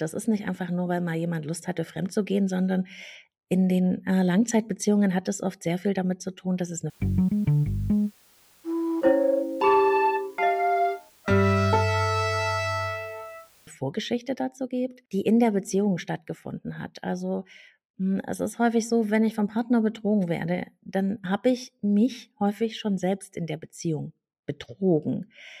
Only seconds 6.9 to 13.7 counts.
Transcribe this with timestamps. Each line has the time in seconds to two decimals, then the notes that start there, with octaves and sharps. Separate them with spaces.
7.02 F#1
7.18 F#3
7.31 G#3
7.47 D3
7.66 G1
7.90 G#3
8.65 E4
9.03 C#4 E4 C5 C#5
9.61 G4 G#4 A5 B5
10.38 G4 D#5 F5 A5
11.28 G2 G3 E5 F6
11.73 A4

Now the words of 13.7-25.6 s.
Vorgeschichte dazu gibt, die in der Beziehung stattgefunden hat. Also hm, es ist häufig so, wenn ich vom Partner betrogen werde, dann habe ich mich häufig schon selbst in der Beziehung betrogen.